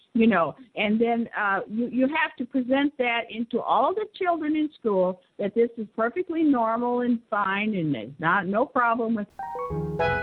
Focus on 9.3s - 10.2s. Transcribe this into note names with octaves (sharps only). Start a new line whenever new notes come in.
G5 A#5
B4 C#6
D#2 D#3 F3 G#4
F1 B1 B4 E5 G#5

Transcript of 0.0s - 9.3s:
you know and then uh you you have to present that into all the children in school that this is perfectly normal and fine and there's not no problem with